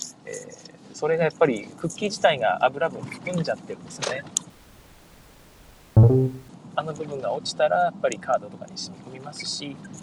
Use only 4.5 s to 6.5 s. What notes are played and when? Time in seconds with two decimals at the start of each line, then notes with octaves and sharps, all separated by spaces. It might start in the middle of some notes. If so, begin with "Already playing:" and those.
5.97 A2
6.03 A#2
6.09 C3